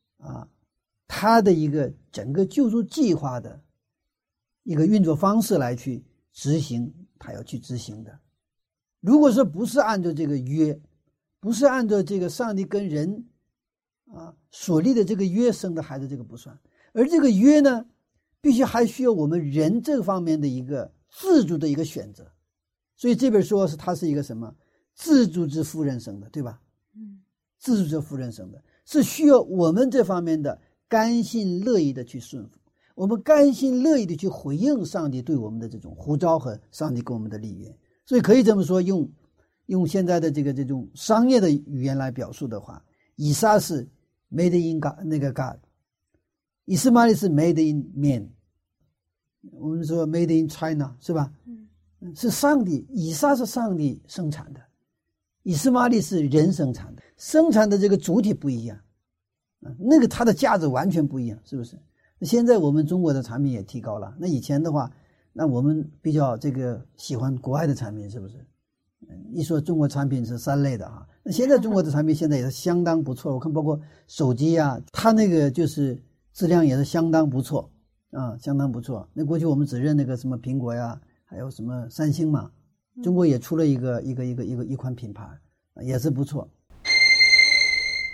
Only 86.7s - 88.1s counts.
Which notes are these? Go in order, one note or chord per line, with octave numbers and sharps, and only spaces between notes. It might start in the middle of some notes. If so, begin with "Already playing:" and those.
C7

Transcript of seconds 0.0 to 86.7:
啊他的一个整个救助计划的一个运作方式来去执行，他要去执行的。如果说不是按照这个约，不是按照这个上帝跟人啊所立的这个约生的孩子，这个不算。而这个约呢，必须还需要我们人这方面的一个自主的一个选择。所以这本书是它是一个什么自主之夫人生的，对吧？嗯，自主之夫人生的，是需要我们这方面的甘心乐意的去顺服，我们甘心乐意的去回应上帝对我们的这种呼召和上帝给我们的立约。所以可以这么说，用用现在的这个这种商业的语言来表述的话，以撒是 made in God 那个 God，以斯玛利是 made in man，我们说 made in China 是吧？嗯，是上帝，以撒是上帝生产的。以斯玛利是人生产的，生产的这个主体不一样，啊，那个它的价值完全不一样，是不是？那现在我们中国的产品也提高了，那以前的话，那我们比较这个喜欢国外的产品，是不是？一说中国产品是三类的啊，那现在中国的产品现在也是相当不错，我看包括手机呀，它那个就是质量也是相当不错啊，相当不错。那过去我们只认那个什么苹果呀，还有什么三星嘛。中国也出了一个一个一个一个一款品牌，也是不错，